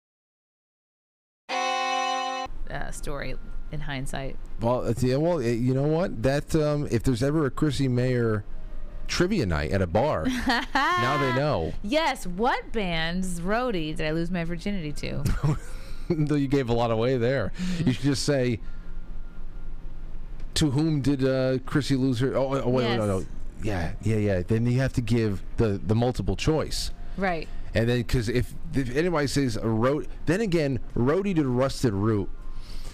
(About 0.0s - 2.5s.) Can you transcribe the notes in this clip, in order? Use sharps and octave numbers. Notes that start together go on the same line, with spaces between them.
C4 F#4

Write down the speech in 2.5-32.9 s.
uh, story in hindsight Well, yeah. Well, you know what? That um, if there's ever a Chrissie Mayr trivia night at a bar, now they know. Yes. What band's roadie did I lose my virginity to? Though you gave a lot away there. Mm-hmm. You should just say, "To whom did uh, Chrissy lose her?" Oh, oh wait, wait, no, no. Yes. Yeah, yeah, yeah. Then you have to give the the multiple choice. right. And then, because if, if anybody says a road, then again, roadie to rusted root,